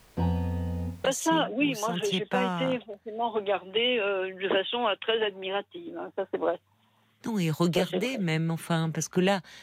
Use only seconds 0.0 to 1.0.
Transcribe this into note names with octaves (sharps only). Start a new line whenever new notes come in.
F2 B3 B4 D#5 G#5 A#5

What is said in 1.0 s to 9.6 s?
Bah ça, oui, moi je n'ai pas... été forcément regardé euh, de façon euh, très admirative. Hein, ça c'est vrai. Non, et regardez même, enfin, parce que là,